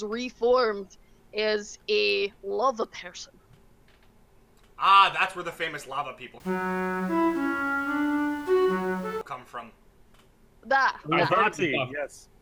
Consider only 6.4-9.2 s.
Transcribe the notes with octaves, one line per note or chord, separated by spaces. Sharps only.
F#3
E4
C#4
D4
F#4
F#3
A4